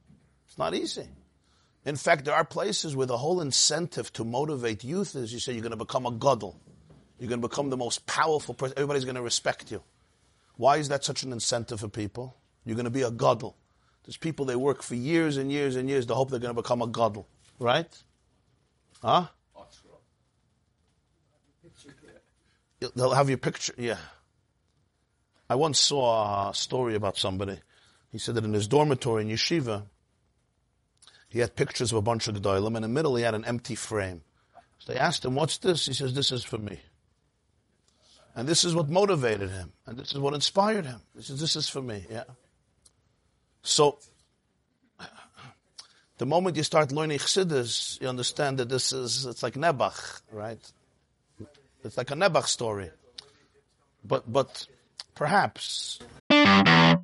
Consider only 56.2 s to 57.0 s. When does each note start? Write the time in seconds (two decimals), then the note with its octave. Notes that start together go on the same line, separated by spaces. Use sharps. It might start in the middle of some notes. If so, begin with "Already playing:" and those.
56.31 D4
56.45 G2
56.66 E2